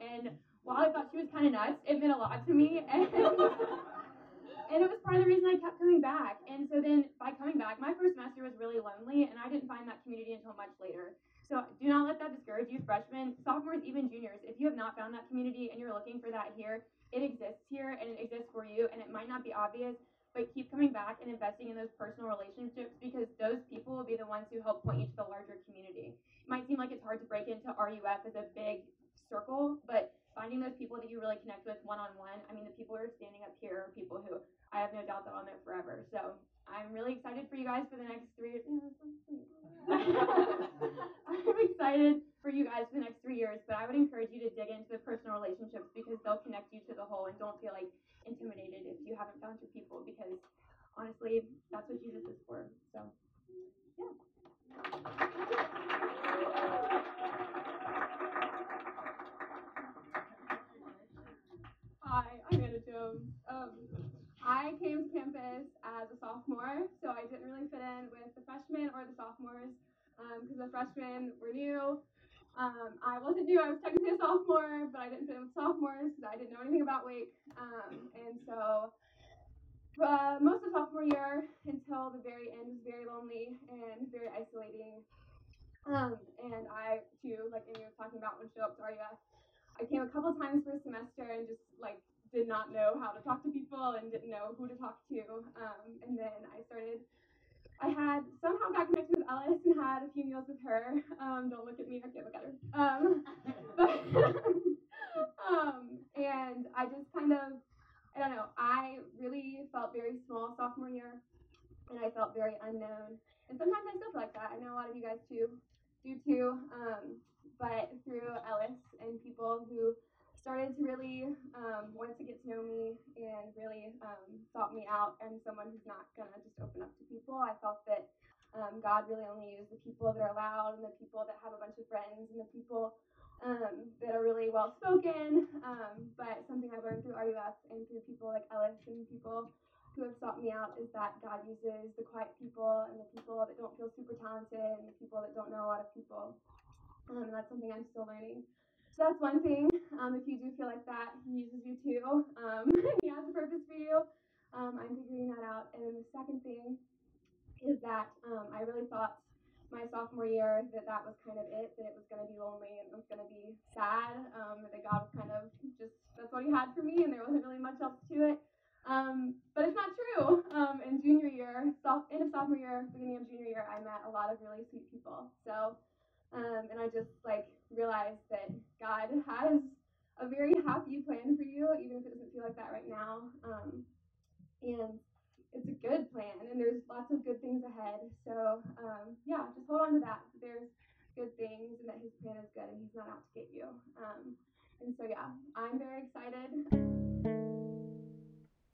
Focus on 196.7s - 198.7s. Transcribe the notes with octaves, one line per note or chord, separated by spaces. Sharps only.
C#2 G#2 G#3 C#4
D#3 A3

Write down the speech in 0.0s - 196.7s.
And while I thought she was kind of nuts, it meant a lot to me. And, and it was part of the reason I kept coming back. And so then by coming back, my first semester was really lonely, and I didn't find that community until much later. So do not let that discourage you, freshmen, sophomores, even juniors. If you have not found that community and you're looking for that here, it exists here and it exists for you, and it might not be obvious, but keep coming back and investing in those personal relationships because those people will be the ones who help point you to the larger community. It might seem like it's hard to break into RUF as a big circle, but finding those people that you really connect with one on one. I mean, the people who are standing up here are people who I have no doubt that I'll know forever. So I'm really excited for you guys for the next three years. I'm excited for you guys for the next three years, but I would encourage you to dig into the personal relationships because they'll connect you to the whole and don't feel like intimidated if you haven't found your people because honestly, that's what Jesus is for. So, yeah. I came to campus as a sophomore, so I didn't really fit in with the freshmen or the sophomores because um, the freshmen were new. Um, I wasn't new, I was technically a sophomore, but I didn't fit in with sophomores because I didn't know anything about Wake. Um, and so uh, most of sophomore year until the very end was very lonely and very isolating. Um, and I, too, like Amy was talking about, would show up to RUF. I came a couple times for a semester and just like did not know how to talk to people and didn't know who to talk to. Um, and then I started. I had somehow got connected with Ellis and had a few meals with her. Um, don't look at me, can't look at her. Um, but, um, and I just kind of, I don't know, I really felt very small sophomore year and I felt very unknown. And sometimes I still feel like that. I know a lot of you guys too do too. Um, but through Ellis and people who started to really um, want to get to know me and really um, sought me out and someone who's not gonna just open up to people. I felt that um, God really only used the people that are loud and the people that have a bunch of friends and the people um, that are really well spoken. Um, but something I learned through RUF and through people like Ellis and people who have sought me out is that God uses the quiet people and the people that don't feel super talented and the people that don't know a lot of people. Um, and that's something I'm still learning. So that's one thing. Um, if you do feel like that, He uses you too. Um, he has a purpose for you. Um, I'm figuring that out. And then the second thing is that um, I really thought my sophomore year that that was kind of it, that it was going to be lonely and it was going to be sad, um, that God was kind of just, that's what He had for me, and there wasn't really much else to it. Um, but it's not true. In junior year, soft, end of sophomore year, beginning of junior year, I met a lot of really sweet people. So, um, and I just like realized that God has a very happy plan for you, even if it doesn't feel like that right now. Um, and it's a good plan, and there's lots of good things ahead. So, um, yeah, just hold on to that. There's good things, and that His plan is good, and He's not out to get you. Um, and so yeah, I'm very excited.